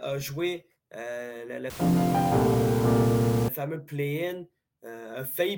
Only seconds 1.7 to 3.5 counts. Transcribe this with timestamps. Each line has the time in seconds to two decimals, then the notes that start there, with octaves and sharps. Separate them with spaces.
1.79 F1 F2 D3 F3 F5
1.97 F5
2.14 G5
2.32 C2 A#2 A3
2.84 C2 A#2 A3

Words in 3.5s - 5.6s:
fameux play-in, a failli